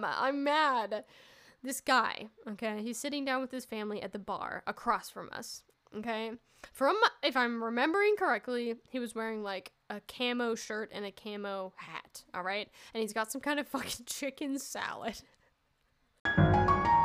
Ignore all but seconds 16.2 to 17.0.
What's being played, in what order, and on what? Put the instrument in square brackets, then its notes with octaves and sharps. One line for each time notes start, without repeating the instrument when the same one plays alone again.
[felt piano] G#6
G#1
G#5
C#6
A#5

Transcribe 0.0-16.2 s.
I'm mad. This guy, okay, he's sitting down with his family at the bar across from us. Okay. From if I'm remembering correctly, he was wearing like a camo shirt and a camo hat, all right? And he's got some kind of fucking chicken salad.